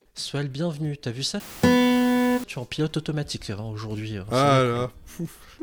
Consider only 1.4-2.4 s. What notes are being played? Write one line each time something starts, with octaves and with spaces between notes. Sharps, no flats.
B3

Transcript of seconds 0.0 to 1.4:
Sois le bienvenu. T'as vu ça?